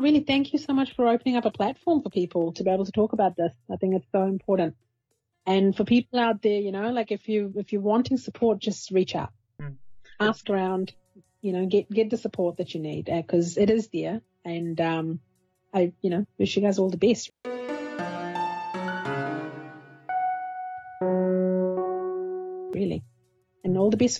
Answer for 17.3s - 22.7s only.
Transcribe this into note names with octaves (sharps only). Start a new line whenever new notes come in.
B3
D4
F3
A5
F#3
F#6
C#3
D#3
F#5
F#3
F#4